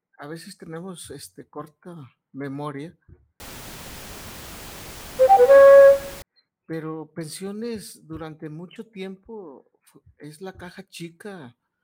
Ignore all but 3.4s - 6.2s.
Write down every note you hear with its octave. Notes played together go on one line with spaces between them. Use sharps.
C5
G5
B4
C#5